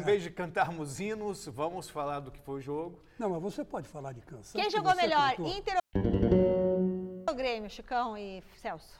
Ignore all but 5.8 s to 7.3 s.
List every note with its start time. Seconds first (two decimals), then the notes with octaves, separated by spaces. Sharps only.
5.95 G2
6.04 A#2
6.13 G2
6.22 A#2
6.31 F#3